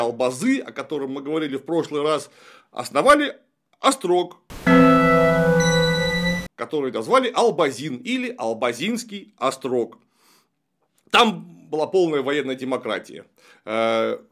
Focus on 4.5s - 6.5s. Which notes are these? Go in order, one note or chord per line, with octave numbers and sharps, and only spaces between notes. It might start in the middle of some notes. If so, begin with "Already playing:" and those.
E3 F3 C4 B4 E5
B6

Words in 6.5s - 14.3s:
который назвали Албазин или Албазинский острог. Там была полная военная демократия. Э,